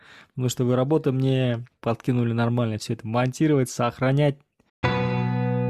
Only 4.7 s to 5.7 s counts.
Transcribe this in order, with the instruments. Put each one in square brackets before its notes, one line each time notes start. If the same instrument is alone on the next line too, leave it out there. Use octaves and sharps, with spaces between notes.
[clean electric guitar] B2 F#3 B3 B4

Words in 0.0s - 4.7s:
Потому что вы работу мне подкинули нормально все это монтировать, сохранять.